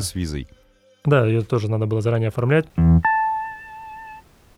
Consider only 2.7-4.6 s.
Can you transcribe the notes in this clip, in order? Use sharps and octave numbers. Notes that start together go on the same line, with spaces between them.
E2
A5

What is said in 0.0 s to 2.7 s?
с визой. Да, ее тоже надо было заранее оформлять.